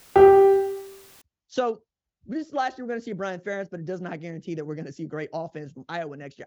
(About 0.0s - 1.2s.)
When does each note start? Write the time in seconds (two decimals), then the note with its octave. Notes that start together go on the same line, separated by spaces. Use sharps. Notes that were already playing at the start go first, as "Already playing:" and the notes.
0.16 G4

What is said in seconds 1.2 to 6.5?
So this last year we're going to see Brian Ferentz, but it does not guarantee that we're going to see great offense from Iowa next year.